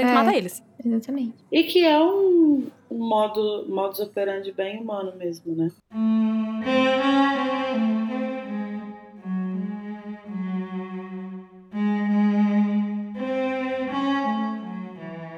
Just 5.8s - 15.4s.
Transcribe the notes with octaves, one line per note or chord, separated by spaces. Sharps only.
A3
C4
C#4
C4
A3
C4
G#3
F#3
G#3
F#3
G#3
G#3
C4
C#4
A3
F#3
E3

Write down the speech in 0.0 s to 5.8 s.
gente É. mata eles. Exatamente. E que é um, um modo, modus operandi bem humano mesmo, né?